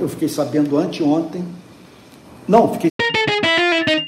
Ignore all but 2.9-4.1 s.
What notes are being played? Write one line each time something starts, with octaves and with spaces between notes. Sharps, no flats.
A#4
A4
G#4
E4
F4
E4
D#4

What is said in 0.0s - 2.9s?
eu fiquei sabendo anteontem, não, fiquei